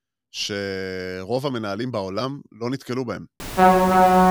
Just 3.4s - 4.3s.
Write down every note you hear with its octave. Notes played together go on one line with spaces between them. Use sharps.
F#3
F#3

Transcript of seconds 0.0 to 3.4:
שרוב המנהלים בעולם לא נתקלו בהם.